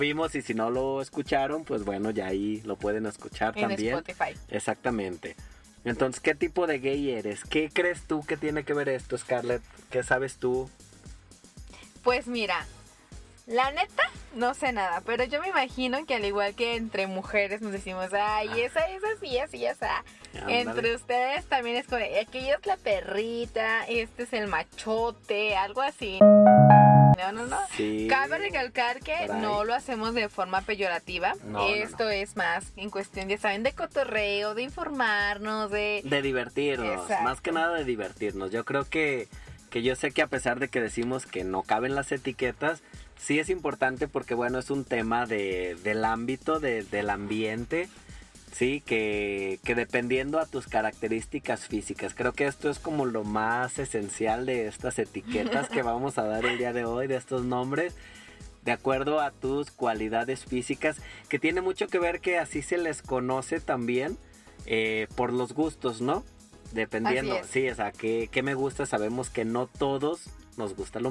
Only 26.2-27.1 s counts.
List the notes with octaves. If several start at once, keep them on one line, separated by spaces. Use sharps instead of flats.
G#3 D#5
F#5
C#3
G#5
C#3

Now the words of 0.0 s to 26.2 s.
vimos y si no lo escucharon, pues bueno, ya ahí lo pueden escuchar En también. Spotify. Exactamente. Entonces, ¿qué tipo de gay eres? ¿Qué crees tú que tiene que ver esto, Scarlett? ¿Qué sabes tú? Pues mira, la neta, no sé nada, pero yo me imagino que al igual que entre mujeres nos decimos, ay, esa es así, así, esa. Entre ustedes también es como, aquella es la perrita, este es el machote, algo así,